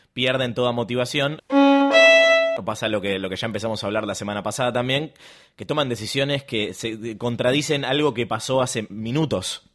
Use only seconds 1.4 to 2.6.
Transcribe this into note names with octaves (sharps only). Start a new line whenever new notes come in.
C#4
E5